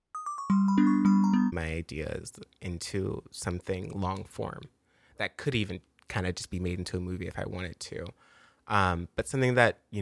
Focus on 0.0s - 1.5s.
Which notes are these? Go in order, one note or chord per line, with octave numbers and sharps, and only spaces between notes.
D#6
D6
C#6
G3 C6
B5
B3 D4
C#6
G3 B5
A#5
B3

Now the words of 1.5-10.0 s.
my ideas into something long form that could even kind of just be made into a movie if I wanted to. Um, but something that, you